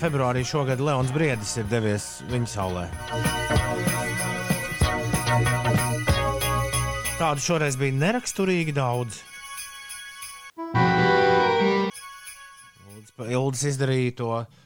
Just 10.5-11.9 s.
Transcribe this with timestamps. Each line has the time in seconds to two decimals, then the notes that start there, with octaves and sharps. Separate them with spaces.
10.58 E4
10.75 B2 F3 F#4 G5 B5
10.98 G4 B4
11.40 A#4
11.60 G3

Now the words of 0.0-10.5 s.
februārī šogad Leons Briedis ir devies viņa saulē. Tādu šoreiz bija neraksturīgi daudz.